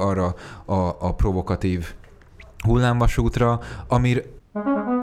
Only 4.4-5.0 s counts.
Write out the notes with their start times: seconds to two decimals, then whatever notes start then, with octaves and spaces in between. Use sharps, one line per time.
4.55 G#3
4.66 C#4
4.75 G#3
4.86 B3